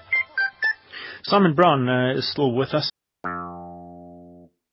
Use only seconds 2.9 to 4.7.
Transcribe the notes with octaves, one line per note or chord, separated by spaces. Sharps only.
F2